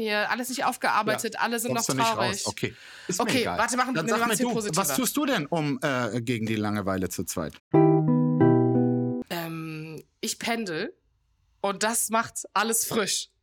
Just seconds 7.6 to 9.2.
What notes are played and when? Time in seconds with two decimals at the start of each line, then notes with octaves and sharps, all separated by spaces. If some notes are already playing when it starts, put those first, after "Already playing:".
7.74 D#3 E4 G4
8.08 B3
8.41 B2 E4 G4
8.75 B3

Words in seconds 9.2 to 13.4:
Ähm, ich pendel und das macht alles frisch.